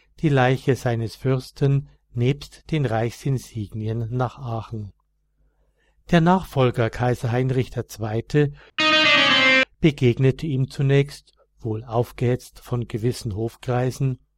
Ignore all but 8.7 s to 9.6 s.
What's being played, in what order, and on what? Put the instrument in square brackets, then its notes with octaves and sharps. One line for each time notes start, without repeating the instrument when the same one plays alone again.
[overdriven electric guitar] D#4
D#4
D4
C#4
C4